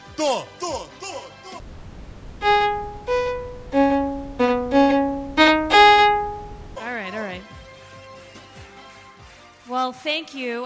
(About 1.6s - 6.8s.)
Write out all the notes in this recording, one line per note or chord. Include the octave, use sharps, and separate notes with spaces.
G#4
B4
C#4
B3
C#4
D#4
G#4